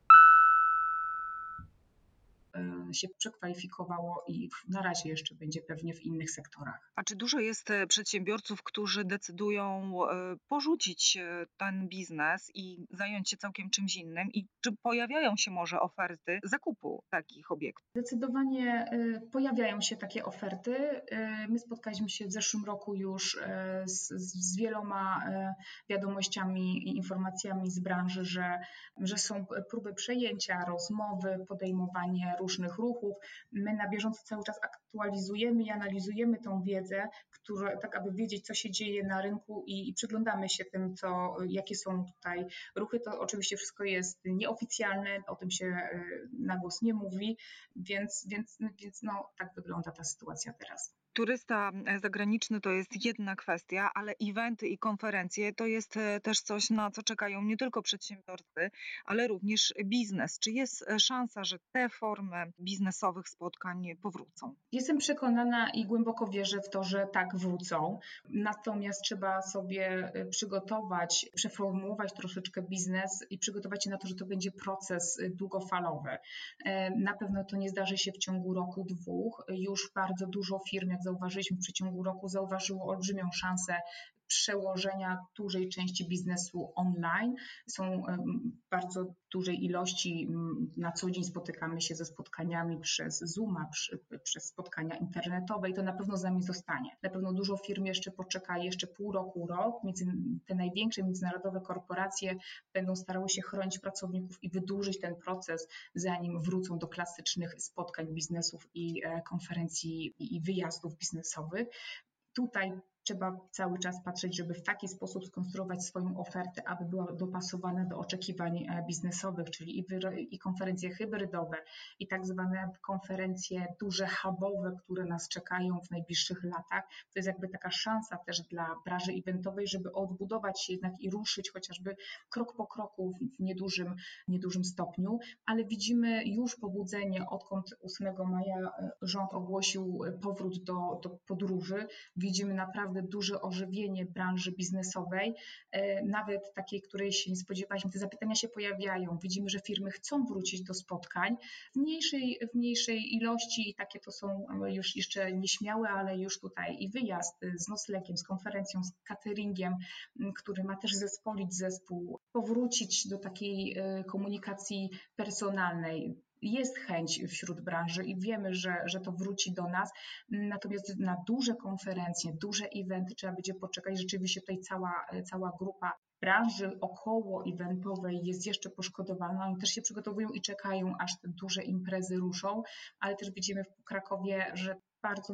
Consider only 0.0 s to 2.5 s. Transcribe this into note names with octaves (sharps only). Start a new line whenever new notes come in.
E6 F#6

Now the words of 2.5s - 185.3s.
e, się przekwalifikowało i na razie jeszcze będzie pewnie w innych sektorach. A czy dużo jest e, przedsiębiorców, którzy decydują e, porzucić ten biznes i zająć się całkiem czymś innym? I czy pojawiają się może oferty zakupu takich obiektów? Zdecydowanie pojawiają się takie oferty. My spotkaliśmy się w zeszłym roku już z, z wieloma wiadomościami i informacjami z branży, że, że są próby przejęcia, rozmowy, podejmowanie różnych ruchów. My na bieżąco cały czas aktualizujemy i analizujemy tą wiedzę, tak aby wiedzieć, co się dzieje na rynku i, i przyglądamy się tym, co, jakie są tutaj ruchy. To oczywiście wszystko jest nieoficjalne, o tym się e, na głos nie mówi, więc, więc, więc no, tak wygląda ta sytuacja teraz. Turysta e, zagraniczny to jest jedna kwestia, ale eventy i konferencje to jest e, też coś, na co czekają nie tylko przedsiębiorcy, ale również biznes. Czy jest e, szansa, że te formy biznesowych spotkań powrócą? Jestem przekonana i głęboko wierzę w to, że tak wrócą. Natomiast trzeba sobie przygotować, przeformułować troszeczkę biznes i przygotować się na to, że to będzie proces długofalowy. Na pewno to nie zdarzy się w ciągu roku, dwóch. Już bardzo dużo firm, jak zauważyliśmy w przeciągu roku, zauważyło olbrzymią szansę przełożenia dużej części biznesu online. Są bardzo dużej ilości, na co dzień spotykamy się ze spotkaniami przez Zooma, przez spotkania internetowe i to na pewno z nami zostanie. Na pewno dużo firm jeszcze poczeka jeszcze pół roku, rok. Te największe międzynarodowe korporacje będą starały się chronić pracowników i wydłużyć ten proces, zanim wrócą do klasycznych spotkań biznesów i e, konferencji i wyjazdów biznesowych. Tutaj trzeba cały czas patrzeć, żeby w taki sposób skonstruować swoją ofertę, aby była dopasowana do oczekiwań e, biznesowych, czyli i, i konferencje hybrydowe, i tak zwane konferencje duże hubowe, które nas czekają w najbliższych latach. To jest jakby taka szansa też dla branży eventowej, żeby odbudować się jednak i ruszyć chociażby krok po kroku w niedużym, niedużym stopniu, ale widzimy już pobudzenie, odkąd 8 maja e, rząd ogłosił powrót do, do podróży. Widzimy naprawdę naprawdę duże ożywienie branży biznesowej, e, nawet takiej, której się nie spodziewaliśmy. Te zapytania się pojawiają. Widzimy, że firmy chcą wrócić do spotkań w mniejszej, w mniejszej ilości i takie to są już jeszcze nieśmiałe, ale już tutaj i wyjazd z noclegiem, z konferencją, z cateringiem, który ma też zespolić zespół, powrócić do takiej e, komunikacji personalnej jest chęć wśród branży i wiemy, że, że to wróci do nas. Natomiast na duże konferencje, duże eventy trzeba będzie poczekać. Rzeczywiście tutaj cała, cała grupa branży około eventowej jest jeszcze poszkodowana. Oni też się przygotowują i czekają, aż te duże imprezy ruszą, ale też widzimy w Krakowie, że bardzo